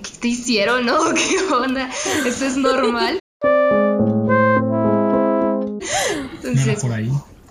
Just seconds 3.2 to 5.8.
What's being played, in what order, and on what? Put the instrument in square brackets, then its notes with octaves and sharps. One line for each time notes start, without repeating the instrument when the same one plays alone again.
[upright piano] C4 [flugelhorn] D5
[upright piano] G#3
A2
[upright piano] A2 [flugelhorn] C5
[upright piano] C4
[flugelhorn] E4
[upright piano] G#3
C4
G#3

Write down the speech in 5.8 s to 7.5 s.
No era Entonces, por ahí.